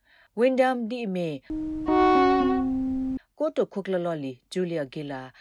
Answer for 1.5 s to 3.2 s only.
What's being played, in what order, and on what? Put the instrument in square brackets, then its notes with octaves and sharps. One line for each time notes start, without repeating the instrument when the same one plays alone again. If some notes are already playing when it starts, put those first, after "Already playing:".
Already playing: [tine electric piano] D#4
[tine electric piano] D#4 [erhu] F#4
[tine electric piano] C#4
C4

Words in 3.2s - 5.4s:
ကိုတိုခုကလလော်လီဂျူလီယာဂီလာ